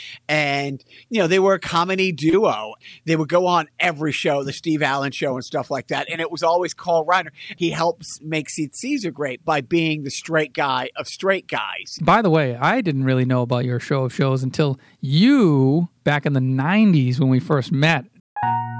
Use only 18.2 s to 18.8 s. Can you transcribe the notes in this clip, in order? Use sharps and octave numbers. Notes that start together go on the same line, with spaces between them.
G#5
A#2 F#5 A#5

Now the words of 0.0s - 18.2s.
And, you know, they were a comedy duo. They would go on every show, the Steve Allen show and stuff like that. And it was always Carl Reiner. He helps make Sid Caesar great by being the straight guy of straight guys. By the way, I didn't really know about your show of shows until you, back in the 90s when we first met,